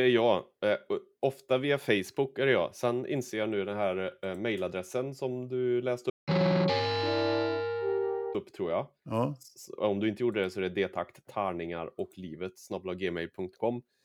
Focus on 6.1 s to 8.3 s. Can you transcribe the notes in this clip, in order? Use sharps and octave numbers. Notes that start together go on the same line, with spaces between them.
E3 F#3 C#4 G4 C#5
A#4 G#5
D4 E4
G4